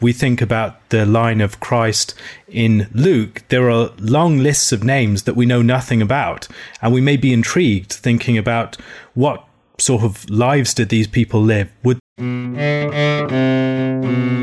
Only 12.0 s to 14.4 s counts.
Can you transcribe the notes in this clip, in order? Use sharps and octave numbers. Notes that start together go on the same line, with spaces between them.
B2
D3
D3
C3
B2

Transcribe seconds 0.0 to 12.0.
we think about the line of Christ in Luke. There are long lists of names that we know nothing about, and we may be intrigued thinking about what sort of lives did these people live? Would